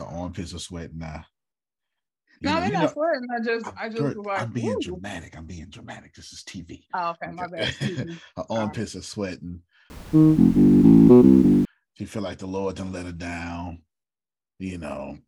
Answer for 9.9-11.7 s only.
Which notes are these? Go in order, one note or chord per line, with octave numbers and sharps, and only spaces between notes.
D#3
F1
G1
A1
B2
C2
G1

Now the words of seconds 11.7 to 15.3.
She feel like the Lord done let her down. You know.